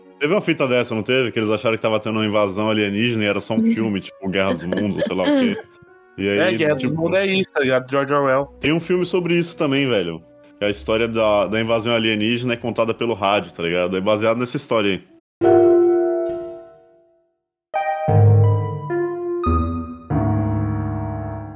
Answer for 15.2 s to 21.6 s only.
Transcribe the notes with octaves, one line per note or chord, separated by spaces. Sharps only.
F4 G4 A#4 E5 F#5
D#5 G5
G#2 D3 D#3
B5
F4
E2 D#6
D2 G#2 D#3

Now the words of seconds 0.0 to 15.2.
Teve uma fita dessa, não teve? Que eles acharam que tava tendo uma invasão alienígena e era só um filme, tipo Guerra dos Mundos, sei lá o quê. E aí, É, Guerra tipo, do Mundo é isso, tá ligado? George Orwell. Tem um filme sobre isso também, velho. Que é a história da, da invasão alienígena é contada pelo rádio, tá ligado? É baseado nessa história aí.